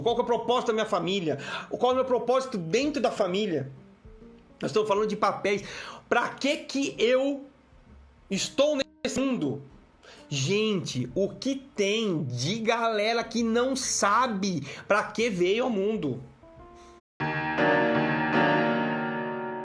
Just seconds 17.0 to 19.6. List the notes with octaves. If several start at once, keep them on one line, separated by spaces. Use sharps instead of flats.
D#2
D#3 F#3 A#3 D4
D#2
D#3 F#3 A#3 D4